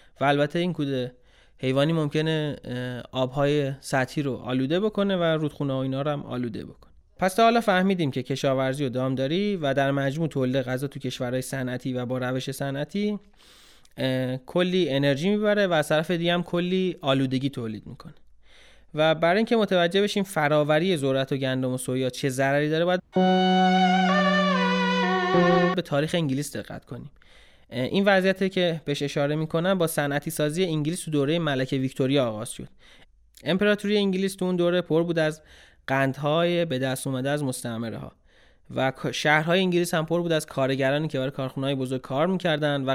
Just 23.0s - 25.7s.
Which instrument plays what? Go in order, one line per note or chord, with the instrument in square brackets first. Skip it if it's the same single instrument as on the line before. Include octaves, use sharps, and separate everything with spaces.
[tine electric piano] F#3 [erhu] F#5
[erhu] D5
B4
F#4
[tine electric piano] F3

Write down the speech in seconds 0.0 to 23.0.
و البته این کود حیوانی ممکنه آبهای سطحی رو آلوده بکنه و رودخونه و اینا رو هم آلوده بکنه. پس تا حالا فهمیدیم که کشاورزی و دامداری و در مجموع تولید غذا تو کشورهای صنعتی و با روش صنعتی کلی انرژی می‌بره و از طرف دیگه هم کلی آلودگی تولید می‌کنه. و برای اینکه متوجه بشیم فراوری ذرت و گندم و سویا چه ضرری داره باید